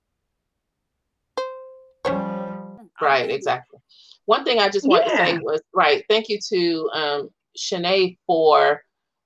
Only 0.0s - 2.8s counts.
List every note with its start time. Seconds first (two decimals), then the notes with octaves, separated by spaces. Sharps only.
1.37 C5
2.05 F3 G3 C#4 C5 C#5